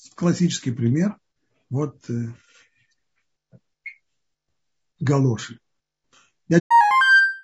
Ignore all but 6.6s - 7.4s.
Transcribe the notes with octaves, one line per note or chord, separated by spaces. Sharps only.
A#5
G#5
C6
G6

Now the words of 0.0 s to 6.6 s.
Классический пример. Вот э, галоши. Я,